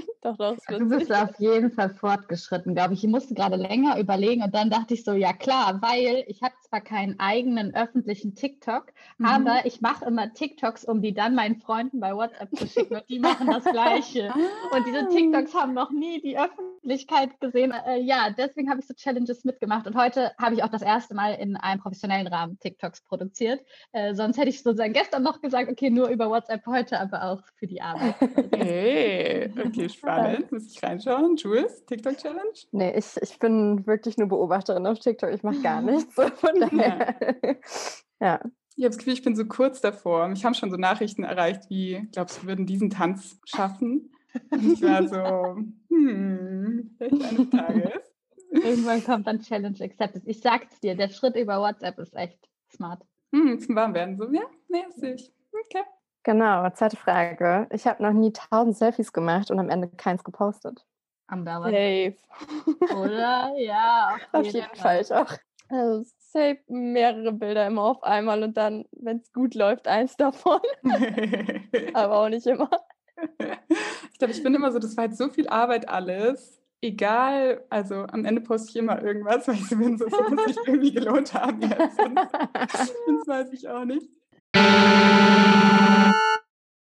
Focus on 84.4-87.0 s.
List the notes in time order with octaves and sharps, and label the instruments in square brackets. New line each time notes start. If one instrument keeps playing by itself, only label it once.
[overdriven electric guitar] G3 G#3 [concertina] A4 F6 F#6